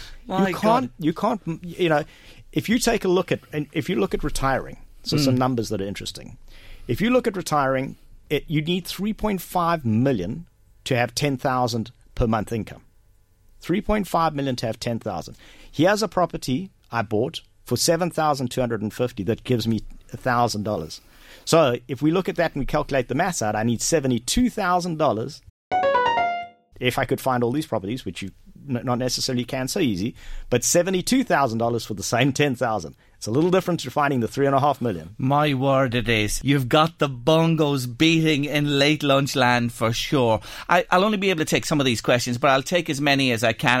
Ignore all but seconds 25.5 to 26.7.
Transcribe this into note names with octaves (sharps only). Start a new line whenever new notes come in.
F#5
C#5
B4
A#5
F5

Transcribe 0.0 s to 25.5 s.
My you can't, God. you can't, you know, if you take a look at, if you look at retiring, so mm. some numbers that are interesting. If you look at retiring, it, you need 3.5 million to have 10,000 per month income. 3.5 million to have 10,000. He has a property I bought for 7,250 that gives me $1,000. So if we look at that and we calculate the maths out, I need $72,000